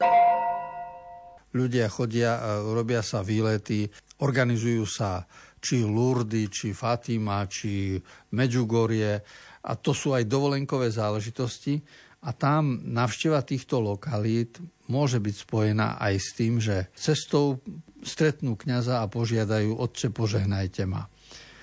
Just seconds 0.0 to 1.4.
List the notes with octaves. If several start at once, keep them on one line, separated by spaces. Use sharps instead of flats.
C5 F5 A#5 B5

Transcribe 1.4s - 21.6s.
ľudia chodia, robia sa výlety, organizujú sa či Lurdy, či Fatima, či Medjugorje a to sú aj dovolenkové záležitosti a tam navšteva týchto lokalít môže byť spojená aj s tým, že cestou stretnú kňaza a požiadajú Otče, požehnajte ma.